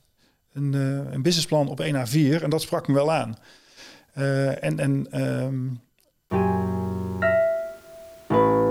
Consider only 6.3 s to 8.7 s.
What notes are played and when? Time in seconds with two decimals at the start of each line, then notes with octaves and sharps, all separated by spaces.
6.31 F#2 A#2 G4 G#5 D#7
7.22 E5 F6 A#6 B6
8.30 A1 C#4 B4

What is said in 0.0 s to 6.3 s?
een, een businessplan op 1 A4. En dat sprak me wel aan. en en um,